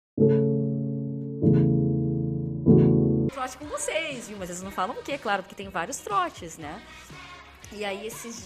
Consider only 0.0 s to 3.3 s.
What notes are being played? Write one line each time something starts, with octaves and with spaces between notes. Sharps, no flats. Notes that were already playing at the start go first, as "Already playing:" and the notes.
C#3 A3 C#4 A4
E2 C#3 A3
E2 C#3 A3 F#4